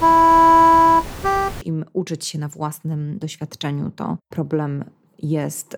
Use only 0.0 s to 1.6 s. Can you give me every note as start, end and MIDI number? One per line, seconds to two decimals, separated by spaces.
0.01 0.99 64
1.24 1.48 67